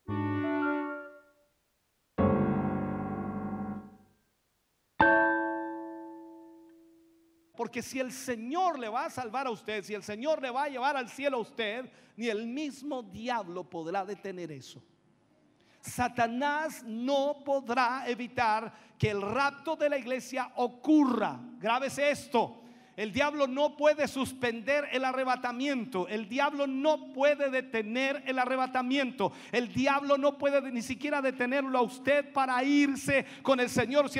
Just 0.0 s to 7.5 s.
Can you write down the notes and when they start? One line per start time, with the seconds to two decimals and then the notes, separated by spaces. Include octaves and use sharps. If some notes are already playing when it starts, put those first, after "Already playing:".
0.08 G#2 D4 F#4
0.44 E5
0.62 D5 F6
2.18 G1 C#2 A#3 A4 C5 C#5
5.01 E4 C#5 A5 G6